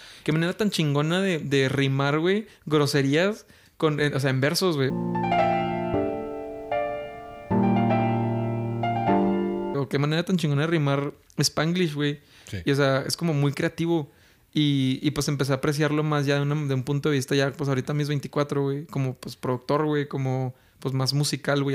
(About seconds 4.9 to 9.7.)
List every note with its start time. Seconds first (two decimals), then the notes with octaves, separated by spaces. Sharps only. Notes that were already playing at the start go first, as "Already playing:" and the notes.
Already playing: A#2 F3 A#3 C#4 A5
5.15 A5
5.23 G5
5.31 F5
5.38 E5 G5
5.94 A3 D4 G4
6.71 D5 F5
7.51 A#2 G3 A#3 E4 A5
7.63 G5
7.76 F5
7.90 E5 G5
8.83 F5
8.96 G5
9.07 G3 D4 F4 A4 F5 A5